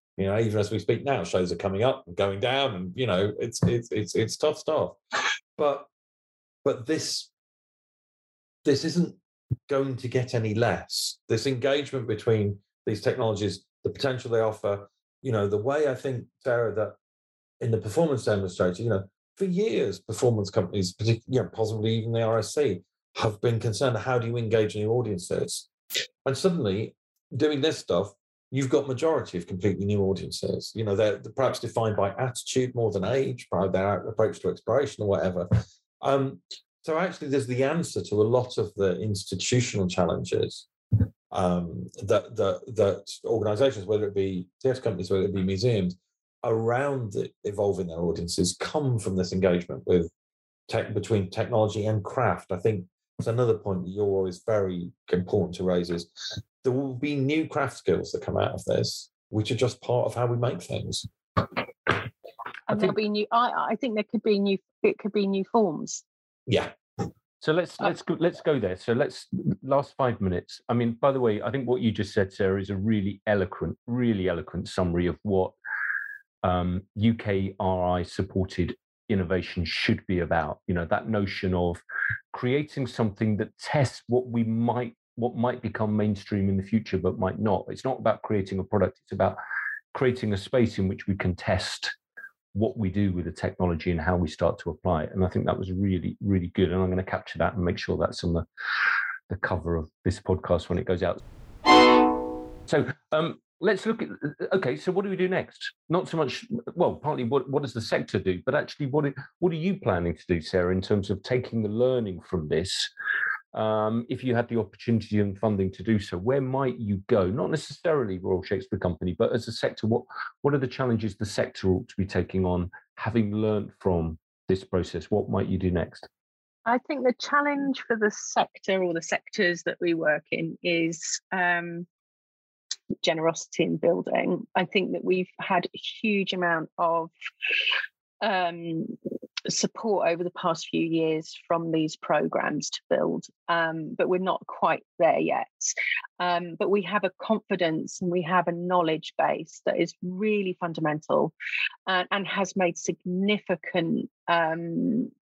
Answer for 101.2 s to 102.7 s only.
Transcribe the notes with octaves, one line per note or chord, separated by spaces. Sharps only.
B3 D#4 F#4 A4 C6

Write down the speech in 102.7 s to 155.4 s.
So um, let's look at okay so what do we do next not so much well partly what, what does the sector do but actually what what are you planning to do sarah in terms of taking the learning from this um, if you had the opportunity and funding to do so where might you go? Not necessarily royal shakespeare company but as a sector what what are the challenges the sector ought to be taking on having learned from this process? What might you do next? I think the challenge for the sector or the sectors that we work in is um, generosity in building. I think that we've had a huge amount of um, support over the past few years from these programs to build, um, but we're not quite there yet. Um, but we have a confidence and we have a knowledge base that is really fundamental uh, and has made significant um,